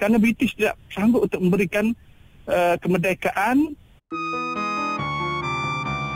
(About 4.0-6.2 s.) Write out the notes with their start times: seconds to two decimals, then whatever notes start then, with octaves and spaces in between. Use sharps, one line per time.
4.12 E3 D#6
4.33 B3
4.55 G#3 D#6
4.77 D4
4.98 D2 C#6
5.20 F3
5.42 C3 D6
5.64 D2
5.85 C#2 D6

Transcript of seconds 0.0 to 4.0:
Kerana British tidak sanggup untuk memberikan uh, kemerdekaan